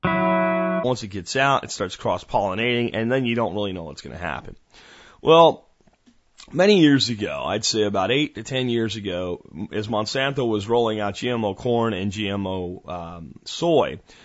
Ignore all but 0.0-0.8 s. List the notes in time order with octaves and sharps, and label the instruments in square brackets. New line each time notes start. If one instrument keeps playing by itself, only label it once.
[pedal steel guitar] F#3 E4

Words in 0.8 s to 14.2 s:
once it gets out, it starts cross pollinating and then you don't really know what's going to happen. Well, many years ago, I'd say about eight to ten years ago, as Monsanto was rolling out GMO corn and GMO um, soy